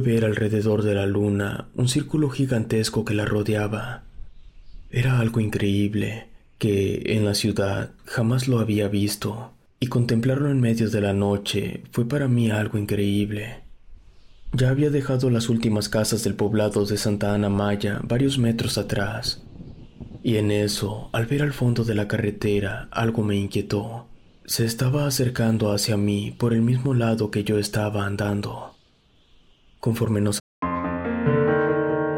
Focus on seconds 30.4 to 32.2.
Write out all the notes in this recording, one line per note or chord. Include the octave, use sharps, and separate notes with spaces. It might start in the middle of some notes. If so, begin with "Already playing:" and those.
F2 C6
F2
A#3
D3
D#3
D#3
D#3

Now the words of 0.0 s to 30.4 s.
ver alrededor de la luna un círculo gigantesco que la rodeaba. Era algo increíble, que en la ciudad jamás lo había visto, y contemplarlo en medio de la noche fue para mí algo increíble. Ya había dejado las últimas casas del poblado de Santa Ana Maya varios metros atrás, y en eso, al ver al fondo de la carretera, algo me inquietó. Se estaba acercando hacia mí por el mismo lado que yo estaba andando. Conforme nos